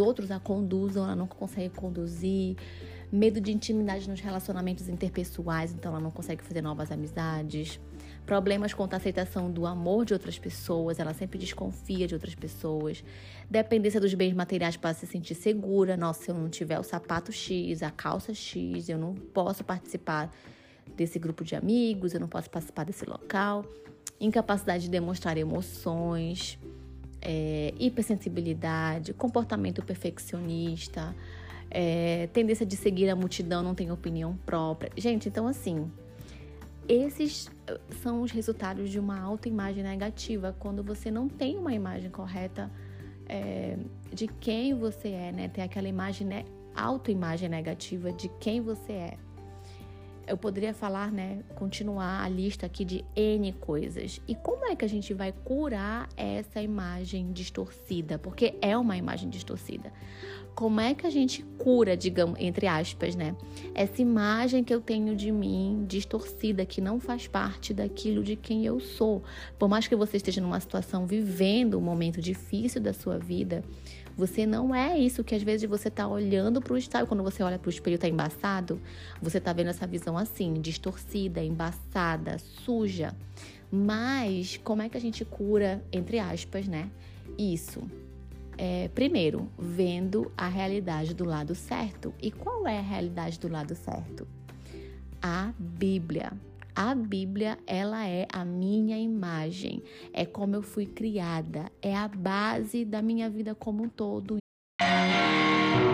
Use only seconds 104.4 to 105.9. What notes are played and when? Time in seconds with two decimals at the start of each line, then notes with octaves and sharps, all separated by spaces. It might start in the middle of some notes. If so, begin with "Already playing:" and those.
104.81 F#2 F5
105.10 D#3 G3
105.74 B2